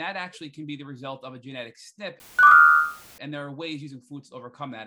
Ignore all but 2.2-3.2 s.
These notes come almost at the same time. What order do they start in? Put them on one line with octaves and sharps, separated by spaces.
F#6 D6 D#6 F6